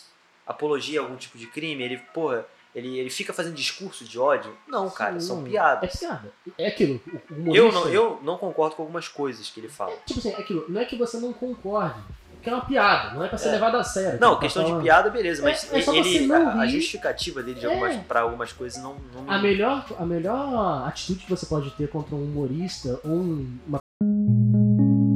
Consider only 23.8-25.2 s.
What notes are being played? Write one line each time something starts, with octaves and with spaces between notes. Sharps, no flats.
G#3
A#2
G#3
C#4